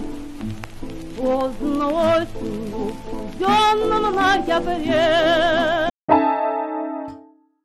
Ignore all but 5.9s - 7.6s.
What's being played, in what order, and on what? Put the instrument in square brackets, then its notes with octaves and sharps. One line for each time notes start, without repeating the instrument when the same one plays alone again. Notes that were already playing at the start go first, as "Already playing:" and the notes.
[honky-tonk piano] C#4 D#4 A4 E5 G#5 A5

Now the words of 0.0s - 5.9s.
Поздно осенью, в темном ноябре